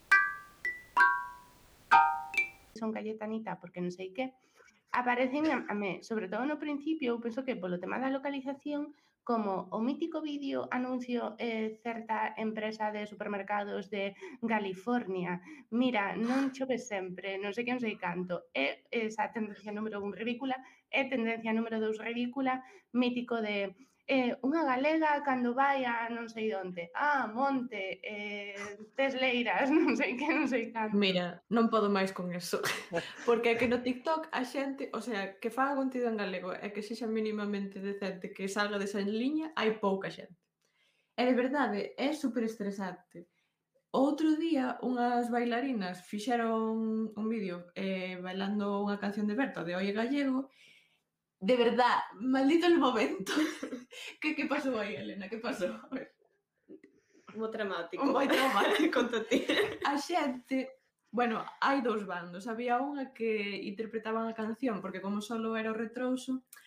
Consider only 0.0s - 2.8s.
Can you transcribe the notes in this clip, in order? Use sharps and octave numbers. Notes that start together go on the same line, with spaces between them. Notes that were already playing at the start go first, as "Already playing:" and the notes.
D6 G6 G#6 B6 D7
B6
B5 C#6 F6 G6
G5 A5 A#5 D#6 F6 G6
D7 E7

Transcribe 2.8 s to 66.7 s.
Son Cayetanita, porque non sei que, aparecen a me, sobre todo no principio, eu penso que polo tema da localización, como o mítico vídeo anuncio eh, certa empresa de supermercados de California. Mira, non chove sempre, non sei que, non sei canto. É esa tendencia número un ridícula, é tendencia número dos ridícula, mítico de eh, unha galega cando vai a non sei onde, a ah, Monte, eh, Tesleiras, non sei que, non sei canto. Mira, non podo máis con eso, porque é que no TikTok a xente, o sea, que faga contido en galego e que sexa mínimamente decente que salga desa liña, hai pouca xente. E de verdade, é super estresante. Outro día, unhas bailarinas fixeron un vídeo eh, bailando unha canción de Berta de Oye Gallego de verdad, maldito el momento. ¿Qué, qué pasó aí, Elena? Que pasou? A ver. Traumático. Moi traumático. Conto ti. A xente Bueno, hai dous bandos. Había unha que interpretaban a canción, porque como solo era o retrouso,